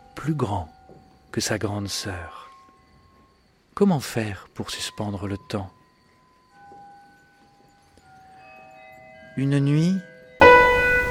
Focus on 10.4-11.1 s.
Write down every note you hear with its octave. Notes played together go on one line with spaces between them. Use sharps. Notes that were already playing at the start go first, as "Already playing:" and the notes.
B4